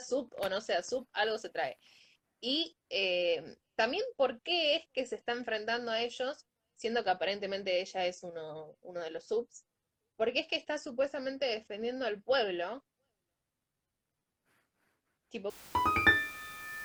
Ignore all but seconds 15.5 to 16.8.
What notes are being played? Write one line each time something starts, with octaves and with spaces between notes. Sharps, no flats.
B5
D#6
D7
A6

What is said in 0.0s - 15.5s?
sub o no sea sub, algo se trae. Y eh, también por qué es que se está enfrentando a ellos, siendo que aparentemente ella es uno, uno de los subs, porque es que está supuestamente defendiendo al pueblo, tipo,